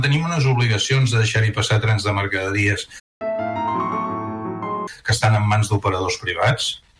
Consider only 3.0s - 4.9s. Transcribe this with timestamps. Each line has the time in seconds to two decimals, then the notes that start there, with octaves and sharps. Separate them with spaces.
3.21 A3 E5
3.38 A2 F5
3.56 A2 A#5
3.68 C6
3.74 F#3
3.80 C#6
3.92 A3 C#6
4.09 A2
4.27 A2
4.45 F#3
4.62 G#3 C6